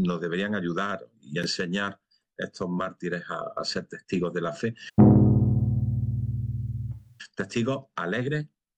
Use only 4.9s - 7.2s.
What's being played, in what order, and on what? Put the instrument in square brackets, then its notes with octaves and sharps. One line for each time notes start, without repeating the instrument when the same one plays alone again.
[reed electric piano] C#2 G#2 B2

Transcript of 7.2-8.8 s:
testigos alegres